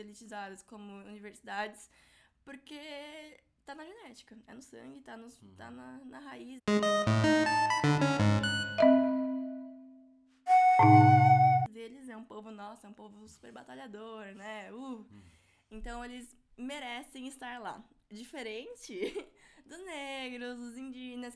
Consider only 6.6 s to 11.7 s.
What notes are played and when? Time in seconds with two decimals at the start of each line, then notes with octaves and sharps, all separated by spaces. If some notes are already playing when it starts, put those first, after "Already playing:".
6.68 G#3
6.83 D#5
7.07 A2
7.24 D#4
7.46 A5
7.70 B5
7.84 D3
8.01 C#4
8.19 G#2
8.43 F#6
8.78 C4 D#5 E5
10.48 F#5
10.79 A2 C3 D#4